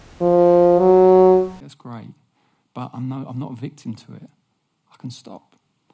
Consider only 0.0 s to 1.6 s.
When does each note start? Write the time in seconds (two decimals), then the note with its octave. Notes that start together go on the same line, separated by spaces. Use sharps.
0.21 F3
0.79 F#3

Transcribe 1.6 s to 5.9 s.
That's great. but I'm, no, I'm not a victim to it. I can stop.